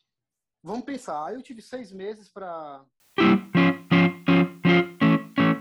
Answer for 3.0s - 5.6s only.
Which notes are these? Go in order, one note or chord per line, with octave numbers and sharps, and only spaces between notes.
G3 A#3 E4 G4
F3 C#4 F4
F3 C#4 F4
F3 C#4 F4
F3 C#4 F4
E3 A3 C#4
E3 A3 C#4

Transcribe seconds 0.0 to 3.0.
Vamos pensar. Eu tive seis meses para